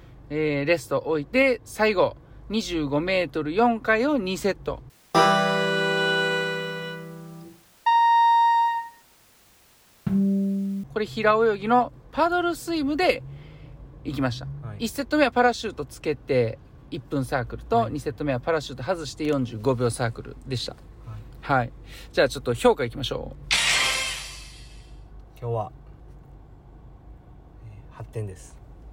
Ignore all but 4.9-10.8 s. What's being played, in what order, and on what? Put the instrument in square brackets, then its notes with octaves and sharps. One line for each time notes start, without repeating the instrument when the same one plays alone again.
[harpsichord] E3 G3 [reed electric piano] E4 G4 [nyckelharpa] B4
[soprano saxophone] A#5
[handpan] G3